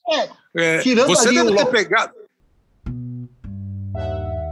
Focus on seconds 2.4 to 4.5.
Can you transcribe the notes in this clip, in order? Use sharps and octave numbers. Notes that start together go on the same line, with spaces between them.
B2
G2
D#2 E5 F#5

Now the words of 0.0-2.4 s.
É, é tirando você deve ter pegado.